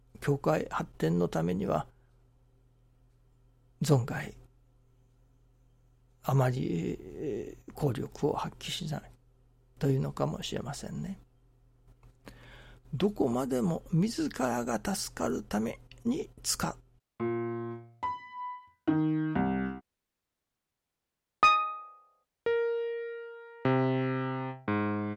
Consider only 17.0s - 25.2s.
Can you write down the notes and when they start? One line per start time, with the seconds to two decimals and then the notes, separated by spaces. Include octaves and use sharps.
17.20 A#2
18.03 B5
18.88 D#3
19.35 C2
21.43 D#6
22.46 A#4
23.65 C3
24.68 G#2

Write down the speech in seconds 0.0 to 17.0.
教会発展のためには存外あまり効力を発揮しないというのかもしれませんね。どこまでも自らが助かるために使っ